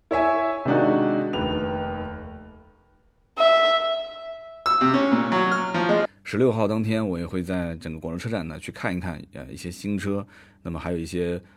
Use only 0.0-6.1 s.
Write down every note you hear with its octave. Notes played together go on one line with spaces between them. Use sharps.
E4 C#5 E5 G#5
C3 D#3 G#3 D4 D#4 F#4
F1 D#2 B4 F7
E5
E6
C3
C#4
A#2
F#3
F6
F3
G#3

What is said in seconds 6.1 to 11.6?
十六号当天，我也会在整个广州车展呢去看一看呃一些新车，那么还有一些